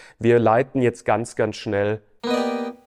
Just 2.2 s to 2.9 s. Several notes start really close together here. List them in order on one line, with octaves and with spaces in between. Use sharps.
A#3 B3 D#5 D5 G4